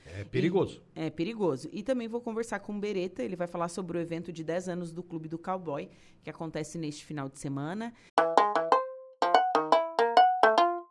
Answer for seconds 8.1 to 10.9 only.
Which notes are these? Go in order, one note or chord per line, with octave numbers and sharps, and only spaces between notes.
E3
G#3
E3
C5
F3
F#5
D#3
E4
A#3
F#5
A3
F4